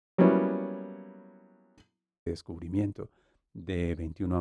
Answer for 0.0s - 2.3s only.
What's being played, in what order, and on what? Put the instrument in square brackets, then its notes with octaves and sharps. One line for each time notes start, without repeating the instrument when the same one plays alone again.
[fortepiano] F#3 G3 A#3 B3 C#4 E4